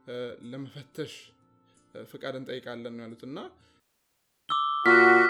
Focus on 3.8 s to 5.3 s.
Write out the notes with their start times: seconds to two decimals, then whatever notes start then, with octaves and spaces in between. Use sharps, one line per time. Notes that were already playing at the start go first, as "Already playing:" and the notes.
4.49 D6 E6 G7
4.86 A#2 F#4 F6 B6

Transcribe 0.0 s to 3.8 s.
ለመፈተሽ ፍቃድ እንጠይቃለን ያሉት እና